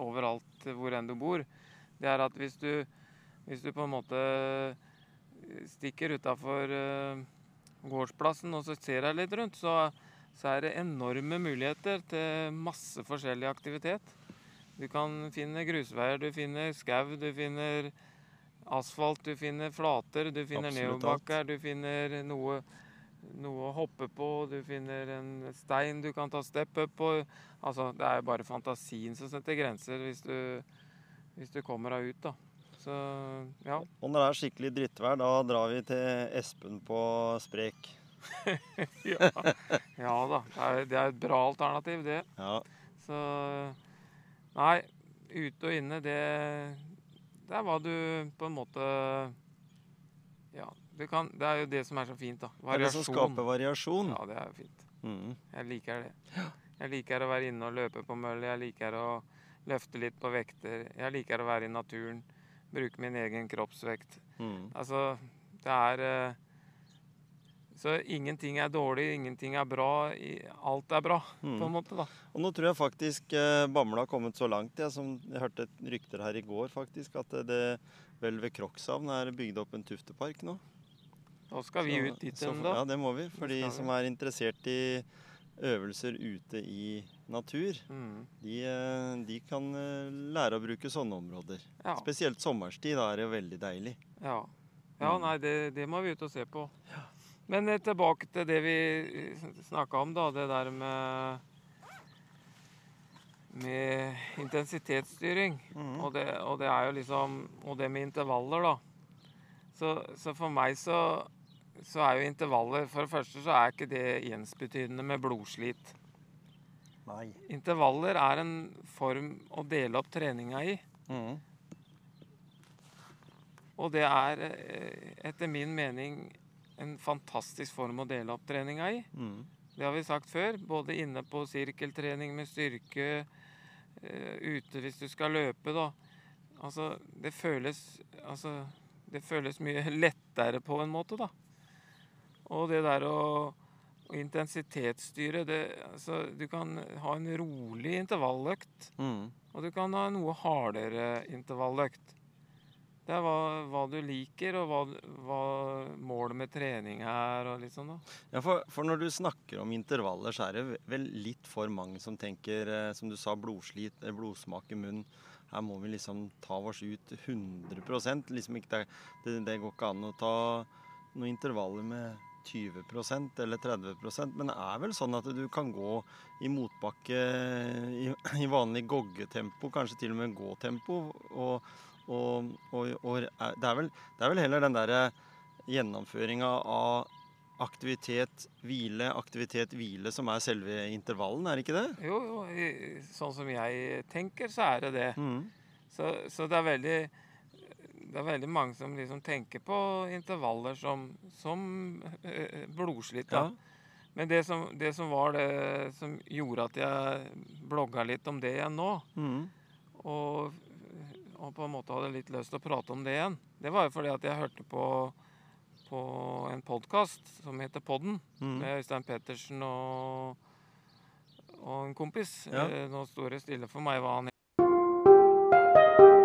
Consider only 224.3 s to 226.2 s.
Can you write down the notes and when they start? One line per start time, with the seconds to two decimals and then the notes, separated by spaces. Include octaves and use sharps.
224.59 F4
225.06 G4
225.52 F5
225.75 D#5
225.99 G4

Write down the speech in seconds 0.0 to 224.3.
overalt hvor enn du bor, det er at hvis du, hvis du på en måte stikker utafor gårdsplassen og så ser deg litt rundt, så, så er det enorme muligheter til masse forskjellig aktivitet. Du kan finne grusveier, du finner skau, du finner asfalt, du finner flater, du finner nedoverbakker, du finner noe, noe å hoppe på, du finner en stein du kan ta step up på. Altså, det er jo bare fantasien som setter grenser hvis du, hvis du kommer deg ut, da. Så ja. Og når det er skikkelig drittvær, da drar vi til Espen på Sprek. ja. Ja da. Det er, det er et bra alternativ, det. Ja. Så Nei, ute og inne, det Der hva du på en måte Ja. Du kan, det er jo det som er så fint, da. Det er det som skaper variasjon. Ja, det er jo fint. Mm. Jeg liker det. Jeg liker å være inne og løpe på møll. Jeg liker å løfte litt på vekter. Jeg liker å være i naturen. Bruke min egen kroppsvekt. Mm. Altså, det er eh, Så ingenting er dårlig, ingenting er bra. Alt er bra, Mm. på en måte, da. Og nå tror jeg faktisk eh, Bamble har kommet så langt. Jeg, som, jeg hørte rykter her i går faktisk, at det, det vel ved Krokshavn er bygd opp en tuftepark nå. Da skal vi Så- ut dit igjen, en da. Ja, det må vi. For de som er interessert i øvelser ute i natur, Mm. de, eh, de kan eh, lære å bruke sånne områder. Ja. Spesielt sommerstid. Da er det jo veldig deilig. Ja, ja Mm. nei, det, det må vi ut og se på. Men eh, tilbake til det vi snakka om, da. Det der med med intensitetsstyring. Mhm. Og, det, og det er jo liksom Og det med intervaller, da. Så, så for meg så, så er jo intervaller For det første så er ikke det ensbetydende med blodslit. Nei. Intervaller er en form å dele opp treninga i. Mm. Og det er eh, etter min mening en fantastisk form å dele opp treninga i. Mm. Det har vi sagt før. Både inne på sirkeltrening med styrke, eh, ute hvis du skal løpe, da. Altså, det føles Altså, det føles mye lettere på en måte, da. Og det der å, å intensitetsstyre det, altså, Du kan ha en rolig intervalløkt, Mm. og du kan ha noe hardere intervalløkt. Det er hva, hva du liker, og hva, hva målet med trening er, og litt sånn, da. Ja, for, for når du snakker om intervaller, så er det vel litt for mange som tenker, eh, som du sa, blodslit, eh, blodsmak i munnen. Her må vi liksom ta oss ut 100 liksom ikke det, det, går ikke an å ta noen intervaller med 20% eller 30% Men det er vel sånn at du kan gå i motbakke i, i vanlig goggetempo, kanskje til og med gåtempo. Og, og, og, og det, er vel, det er vel heller den derre gjennomføringa av aktivitet, hvile, aktivitet, hvile som er selve intervallen, er det ikke det? Jo, jo, sånn som jeg tenker, så er det det. Mm. Så, så det er veldig det er veldig mange som liksom tenker på intervaller som, som eh, blodslitt. Ja. Men det som, det som var det som gjorde at jeg blogga litt om det igjen nå, Mm. og, og på en måte hadde litt lyst til å prate om det igjen, det var jo fordi at jeg hørte på, på en podkast som heter Podden, Mm. med Øystein Pettersen og, og en kompis. Ja. Eh, Nå står det stille for meg hva han